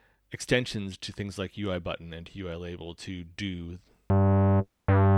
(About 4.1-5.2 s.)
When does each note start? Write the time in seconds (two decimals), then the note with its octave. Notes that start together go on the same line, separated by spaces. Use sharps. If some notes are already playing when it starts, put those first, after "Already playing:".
Already playing: G2
4.88 G2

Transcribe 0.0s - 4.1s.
extensions to things like UI button and UI label to do